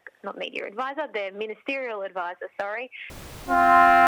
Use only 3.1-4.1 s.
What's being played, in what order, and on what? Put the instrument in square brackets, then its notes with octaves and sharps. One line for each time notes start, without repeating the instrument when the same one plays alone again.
[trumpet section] C4 F4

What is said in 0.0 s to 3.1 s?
not media advisor, their ministerial advisor, sorry,